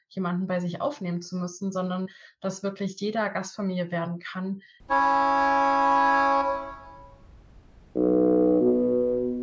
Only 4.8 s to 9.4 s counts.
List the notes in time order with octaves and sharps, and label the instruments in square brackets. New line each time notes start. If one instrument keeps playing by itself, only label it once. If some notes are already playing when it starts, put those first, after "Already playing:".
[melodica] C#4 E4 C#5
[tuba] B1
B2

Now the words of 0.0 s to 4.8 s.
jemanden bei sich aufnehmen zu müssen, sondern dass wirklich jeder Gastfamilie werden kann,